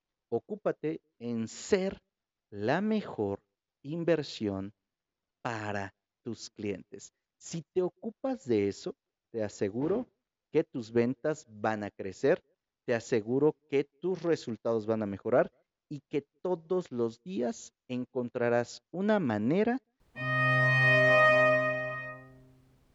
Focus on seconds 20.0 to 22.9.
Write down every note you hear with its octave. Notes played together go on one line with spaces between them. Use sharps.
C3 D#5